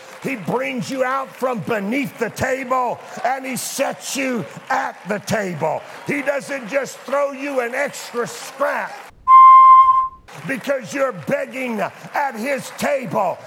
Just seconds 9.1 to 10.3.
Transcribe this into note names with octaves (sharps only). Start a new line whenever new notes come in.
C6